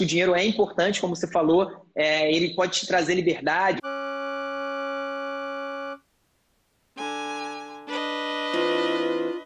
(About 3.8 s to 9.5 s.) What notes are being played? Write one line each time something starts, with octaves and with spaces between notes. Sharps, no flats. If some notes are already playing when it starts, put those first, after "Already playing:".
C#4 D6 F#6
D3 G#5
D4 B4 D#5
E3 C4 F4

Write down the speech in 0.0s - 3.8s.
o dinheiro é importante, como você falou, é, ele pode te trazer liberdade,